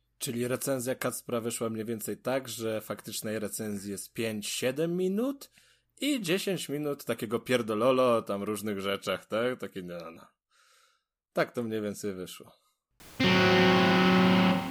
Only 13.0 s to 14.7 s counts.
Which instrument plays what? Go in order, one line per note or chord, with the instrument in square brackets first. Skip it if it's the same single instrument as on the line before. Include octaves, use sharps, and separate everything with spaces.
[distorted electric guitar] F#3 C4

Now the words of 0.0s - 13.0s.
Czyli recenzja Kacpra wyszła mniej więcej tak, że faktycznej recenzji jest 5-7 minut i 10 minut takiego pierdololo tam różnych rzeczach, tak? Takie no, no. Tak to mniej więcej wyszło.